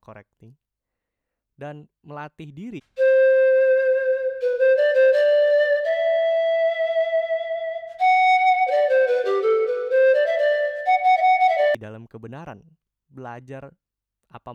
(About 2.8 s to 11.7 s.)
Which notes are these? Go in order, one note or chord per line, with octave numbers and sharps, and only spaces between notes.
C5
B4
C5
D5
C5
D5
E5
F#5
C5
D5
C5
B4
G4
A4
B4
C5
D5
E5
D5
F#5
F#5
E5
F#5
F#5
E5
D5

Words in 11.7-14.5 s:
dalam kebenaran, belajar apa